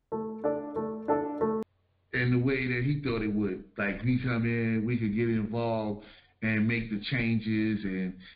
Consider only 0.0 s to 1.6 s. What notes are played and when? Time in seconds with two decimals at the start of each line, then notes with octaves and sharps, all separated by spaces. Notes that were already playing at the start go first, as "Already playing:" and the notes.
0.12 A3
0.44 D4 A4 D5
0.76 A3
1.08 D4 A4 D5
1.41 A3